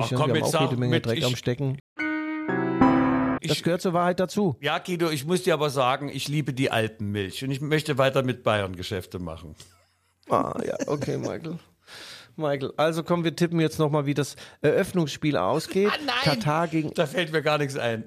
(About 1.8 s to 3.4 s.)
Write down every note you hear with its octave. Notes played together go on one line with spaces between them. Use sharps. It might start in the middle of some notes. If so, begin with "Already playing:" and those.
D#4 F#6 C7 C#7
C3 F#3 E4 G#6
A1 D2 C4 B5